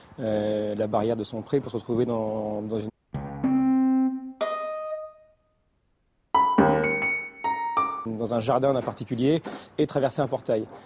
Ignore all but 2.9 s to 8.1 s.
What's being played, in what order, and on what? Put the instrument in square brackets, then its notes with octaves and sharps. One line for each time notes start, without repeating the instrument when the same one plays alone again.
[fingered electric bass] C#2
C4
[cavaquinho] D#5
[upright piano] B5
D#2
C#7
C#7
A#5
D6